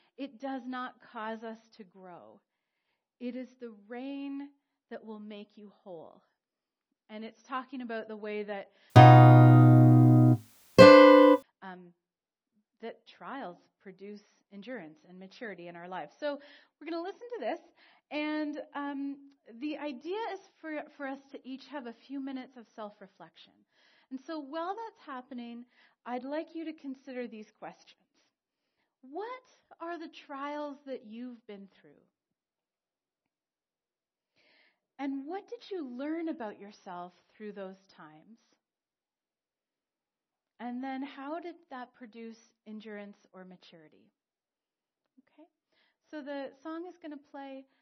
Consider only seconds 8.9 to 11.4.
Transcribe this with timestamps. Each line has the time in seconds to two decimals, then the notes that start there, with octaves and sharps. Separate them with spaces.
8.96 B2 D#4 F4
10.78 D4 B4 C5